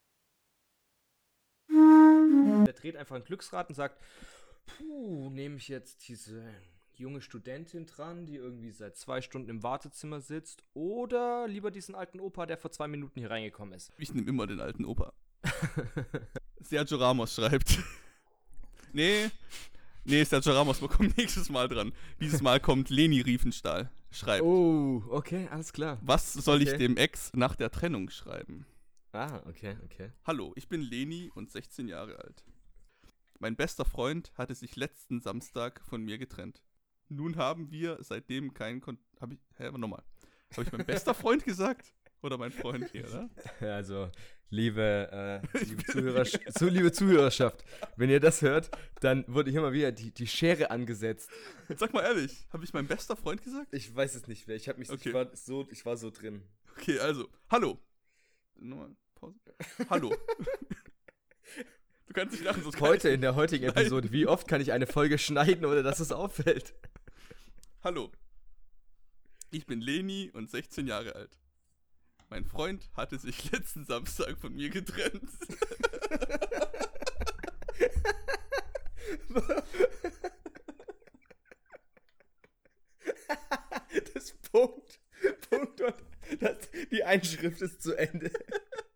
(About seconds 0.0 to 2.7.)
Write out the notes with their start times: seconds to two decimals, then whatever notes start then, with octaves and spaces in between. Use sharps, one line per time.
1.70 D#4
2.28 C#4
2.44 G#3